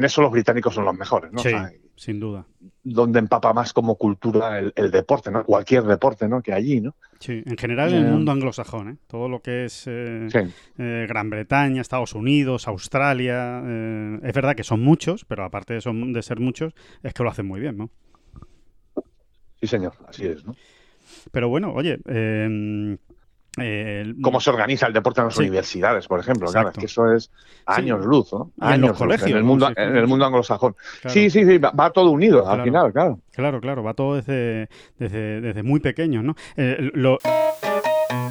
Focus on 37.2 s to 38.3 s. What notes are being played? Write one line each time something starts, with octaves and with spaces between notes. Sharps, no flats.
D#4 E4
G3 G#3 D4 D5
D#5 A#5
B2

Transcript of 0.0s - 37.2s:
eso los británicos son los mejores, ¿no? Sí, sin duda donde empapa más como cultura el, deporte, ¿no? Cualquier deporte, ¿no? Que allí, ¿no? Sí, en general en el eh, mundo anglosajón, ¿eh? Todo lo que es eh, eh, Gran Bretaña, Estados Unidos, Australia, es verdad que son muchos, pero aparte de, son, de ser muchos, es que lo hacen muy bien, ¿no? Sí, señor, así es, ¿no? Pero bueno, oye, Cómo se organiza el deporte en las universidades, por ejemplo. Claro, que eso es años luz, ¿no? Años en los colegios. En el mundo, en el mundo anglosajón. Sí, sí, sí, va, todo unido al final, claro. Claro, claro, va todo desde, desde, muy pequeños, ¿no? Eh, lo,